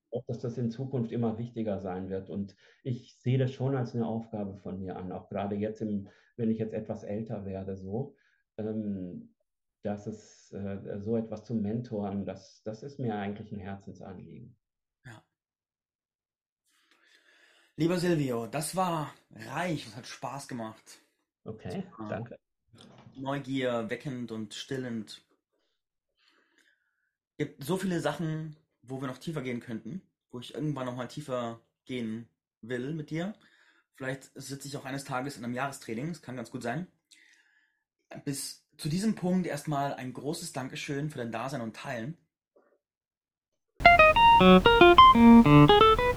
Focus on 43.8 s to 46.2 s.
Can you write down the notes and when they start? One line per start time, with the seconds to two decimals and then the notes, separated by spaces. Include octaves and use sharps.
43.86 F5
43.99 D#5
44.16 A#5
44.41 F#3
44.66 A#4
44.81 F4
44.98 C6
45.15 A#3
45.46 D3
45.69 G#4
45.81 A4
45.99 B4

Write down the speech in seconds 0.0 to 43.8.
Auch, dass das in Zukunft immer wichtiger sein wird. Und ich sehe das schon als eine Aufgabe von mir an, auch gerade jetzt im, wenn ich jetzt etwas älter werde, so, ähm, dass es äh, so etwas zu mentoren, das, das ist mir eigentlich ein Herzensanliegen. Ja. Lieber Silvio, das war reich und hat Spaß gemacht. Okay, Ja. danke. Neugier, weckend und stillend. Gibt so viele Sachen, wo wir noch tiefer gehen könnten, wo ich irgendwann noch mal tiefer gehen will mit dir. Vielleicht sitze ich auch eines Tages in einem Jahrestraining, das kann ganz gut sein. Bis zu diesem Punkt erstmal ein großes Dankeschön für dein Dasein und Teilen.